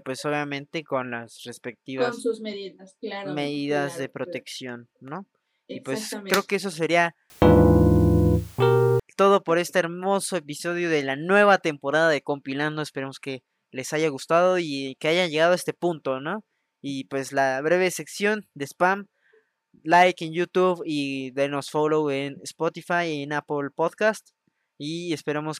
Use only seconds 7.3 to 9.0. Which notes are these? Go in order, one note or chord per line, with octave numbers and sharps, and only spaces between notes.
D#2 G#2 E3 D4 F4 B4
B2 G4 A#4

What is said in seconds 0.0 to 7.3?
pues obviamente con las respectivas... Con sus medidas, claro. Medidas de protección, ¿no? Y pues creo que eso sería